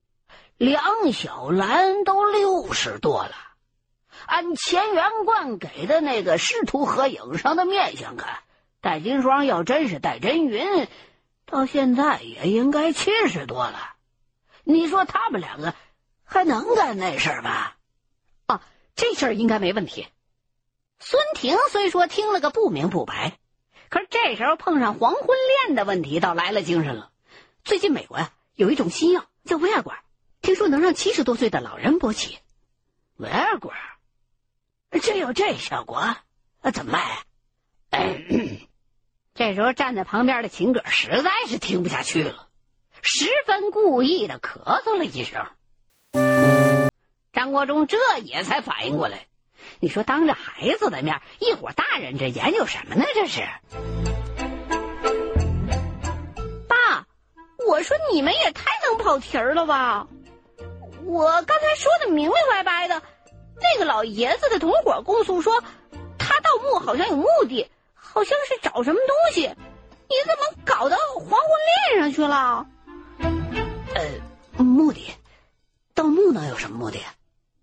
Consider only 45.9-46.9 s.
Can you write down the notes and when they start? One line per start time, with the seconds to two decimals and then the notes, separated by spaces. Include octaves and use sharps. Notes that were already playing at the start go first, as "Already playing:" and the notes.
46.14 C3 D5
46.37 C3
46.42 C#3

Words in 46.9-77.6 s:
张国忠这也才反应过来，你说当着孩子的面，一伙大人这研究什么呢？这是。我说你们也太能跑题儿了吧！我刚才说的明明白白的，那个老爷子的同伙供述说，他盗墓好像有目的，好像是找什么东西。你怎么搞到黄昏恋上去了？呃，目的，盗墓能有什么目的？